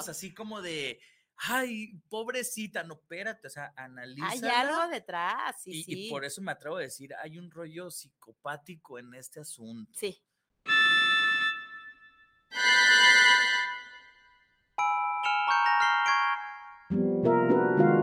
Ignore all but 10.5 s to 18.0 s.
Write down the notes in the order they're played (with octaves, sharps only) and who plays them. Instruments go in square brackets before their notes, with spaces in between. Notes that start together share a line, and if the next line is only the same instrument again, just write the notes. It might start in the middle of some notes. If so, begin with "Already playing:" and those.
[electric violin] E6 A6
[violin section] B5 F#6 G6 A6 B6 C7
[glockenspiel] G#5 B5 E6 D7
G#5 F6 C#7 E7 F7 G7
A#5 C#6 F6 G6 C#7
G#5 G6 A#6 F7
F6 A#6 C7 G7
C#6 G#6 C7 D7 G7
[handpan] F3 G3 B3 C4
C3 A#3 F4 A#4 E5
A#3 C4 D4 F#4 A#4 B4
D#3 G#3 D4 F4 F#4 F5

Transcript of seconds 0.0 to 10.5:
así como de, ay, pobrecita, no, espérate, o sea, analiza. Hay algo detrás, sí, y, sí. Y por eso me atrevo a decir, hay un rollo psicopático en este asunto. Sí.